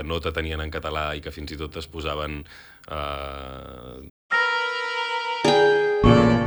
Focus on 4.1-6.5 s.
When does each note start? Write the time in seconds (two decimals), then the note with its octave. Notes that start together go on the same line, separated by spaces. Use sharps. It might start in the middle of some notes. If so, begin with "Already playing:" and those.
4.31 A#4 B4 E6 F6 A#6
5.45 G#4 D5 G5
6.04 A1 A#2 C#3 A4 D5 C#6